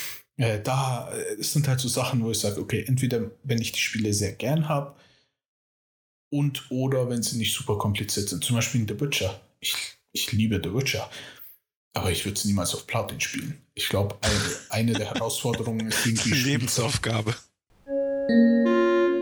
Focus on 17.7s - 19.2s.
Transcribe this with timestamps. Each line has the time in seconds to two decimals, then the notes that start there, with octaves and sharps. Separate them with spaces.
17.88 C#4 C#5
18.29 A#3
18.65 F4